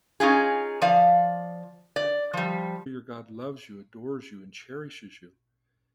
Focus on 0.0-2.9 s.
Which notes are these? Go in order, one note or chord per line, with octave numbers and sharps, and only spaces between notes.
C#4 D#4 F4 G#4
F3 D5 F5
D5
F3 G3